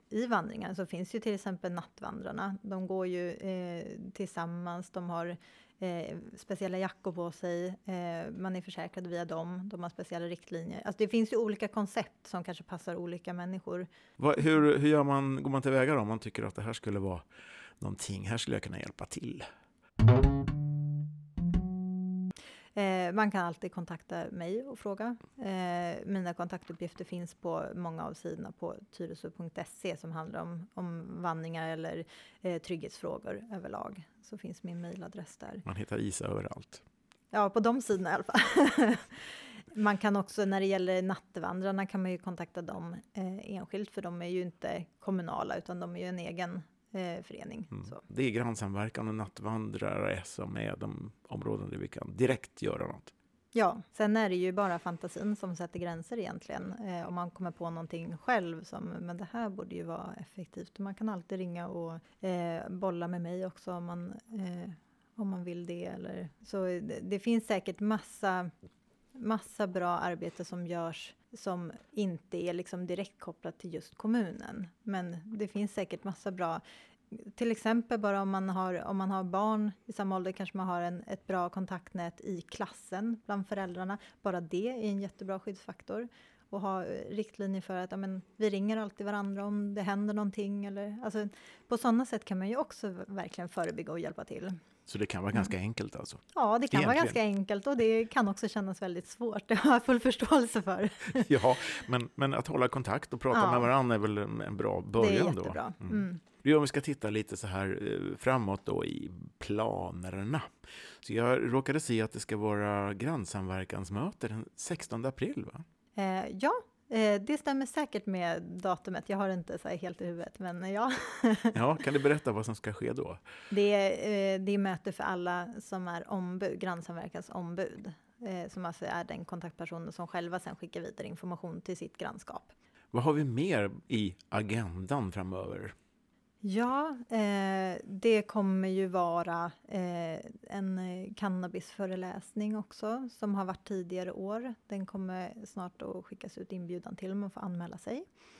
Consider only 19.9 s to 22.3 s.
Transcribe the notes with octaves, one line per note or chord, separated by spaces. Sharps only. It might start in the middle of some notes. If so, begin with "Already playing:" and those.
A2
B2
C3
C#3
D3
F3
F#3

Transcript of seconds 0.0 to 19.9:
i vandringen så finns ju till exempel Nattvandrarna. De går ju eh, tillsammans, de har eh, speciella jackor på sig, eh, man är försäkrad via dem, de har speciella riktlinjer. Alltså det finns ju olika koncept som kanske passar olika människor. Va, hur, hur gör man, går man tillväga då om man tycker att det här skulle vara någonting, här skulle jag kunna hjälpa till?